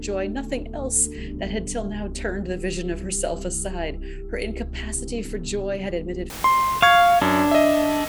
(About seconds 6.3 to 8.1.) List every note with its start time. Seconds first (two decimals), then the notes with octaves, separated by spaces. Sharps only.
6.44 C6
6.82 F5 C#6 G#6
7.22 F#2 D4
7.51 D#5 E5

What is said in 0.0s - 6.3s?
joy, nothing else, that had till now turned the vision of herself aside. Her incapacity for joy had admitted